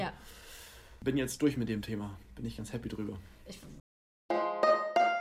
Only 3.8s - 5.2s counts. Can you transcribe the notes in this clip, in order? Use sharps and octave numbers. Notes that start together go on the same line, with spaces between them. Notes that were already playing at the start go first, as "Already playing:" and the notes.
F3 G#3
D#5
F5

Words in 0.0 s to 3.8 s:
Ja. Bin jetzt durch mit dem Thema. Bin ich ganz happy drüber. Ich,